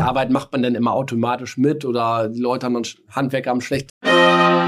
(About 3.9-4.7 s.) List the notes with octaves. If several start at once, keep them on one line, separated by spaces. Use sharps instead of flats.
F3 C4 D#5